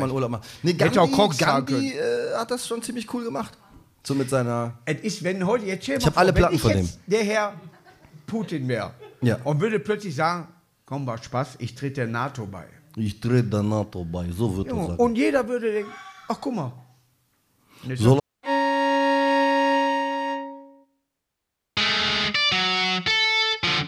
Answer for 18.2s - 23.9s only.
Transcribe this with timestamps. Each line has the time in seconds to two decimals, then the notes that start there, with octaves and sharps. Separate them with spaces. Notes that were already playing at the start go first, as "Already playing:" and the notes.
18.44 C#4 A#5
21.78 G#3 A3
22.35 D5
22.52 F#3
23.07 A4
23.64 D3 F3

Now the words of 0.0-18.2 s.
man Urlaub machen. Nee, Hätte Gandhi, auch Crocs tragen Gandhi äh, hat das schon ziemlich cool gemacht. So mit seiner. Es ist, wenn heute, jetzt Ich mal hab alle Platten von jetzt der Herr Putin wäre Ja. und würde plötzlich sagen, komm, war Spaß, ich trete der NATO bei. Ich drehe der NATO bei, so wird er sagen. und jeder würde denken, ach guck mal. Soll